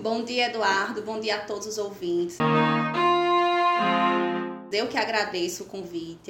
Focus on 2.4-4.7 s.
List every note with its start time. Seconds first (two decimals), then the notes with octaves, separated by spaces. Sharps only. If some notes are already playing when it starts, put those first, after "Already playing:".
Already playing: D#3 A#3 C#4
2.52 D#4
2.95 F4
3.78 F3 G#3 C4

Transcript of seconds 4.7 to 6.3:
Eu que agradeço o convite.